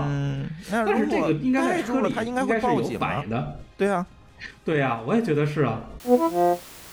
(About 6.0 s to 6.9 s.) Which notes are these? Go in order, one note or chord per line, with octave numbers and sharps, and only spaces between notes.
B3
E4
F3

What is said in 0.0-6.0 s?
嗯，但是这个应该在车里它应该会报警该是有反啊应。的。对啊，对啊、我也觉得是啊。